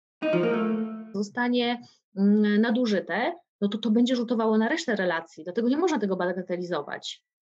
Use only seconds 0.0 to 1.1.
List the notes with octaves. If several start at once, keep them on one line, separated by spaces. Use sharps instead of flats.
D#4
F3
A#3
A3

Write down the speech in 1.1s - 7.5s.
zostanie mm, nadużyte, no to to będzie rzutowało na resztę relacji. Dlatego nie można tego bagatelizować.